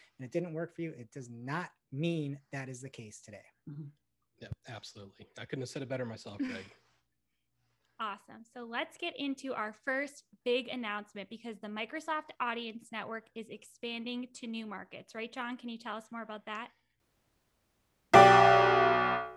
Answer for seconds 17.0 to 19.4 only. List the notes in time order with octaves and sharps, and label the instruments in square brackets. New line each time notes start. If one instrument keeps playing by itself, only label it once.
[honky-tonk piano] B1 D5 [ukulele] G4